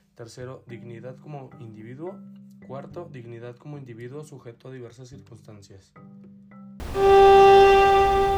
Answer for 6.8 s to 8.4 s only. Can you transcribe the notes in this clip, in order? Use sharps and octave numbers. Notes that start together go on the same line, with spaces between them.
G4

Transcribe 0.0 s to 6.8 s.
tercero dignidad como individuo, cuarto dignidad como individuo sujeto a diversas circunstancias.